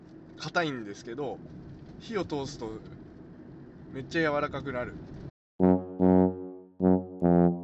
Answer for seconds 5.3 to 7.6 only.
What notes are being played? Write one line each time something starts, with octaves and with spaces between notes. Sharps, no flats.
F#2
F#2
F#2
F2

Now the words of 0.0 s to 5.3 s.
硬いんですけど火を通すとめっちゃ柔らかくなる、